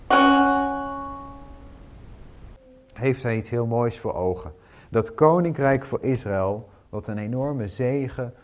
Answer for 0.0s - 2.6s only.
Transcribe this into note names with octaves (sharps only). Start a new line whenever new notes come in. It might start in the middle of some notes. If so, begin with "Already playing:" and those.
C#4 F#4